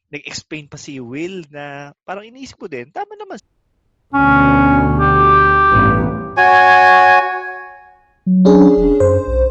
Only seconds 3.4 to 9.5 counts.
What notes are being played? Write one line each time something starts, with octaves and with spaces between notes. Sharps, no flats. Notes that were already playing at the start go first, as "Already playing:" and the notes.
D2 B2 C#4
G4
A1 G2 B3
F#4 C#5 G#5
F#3
C#4 D4 G#4
E1
F#2 C5
B1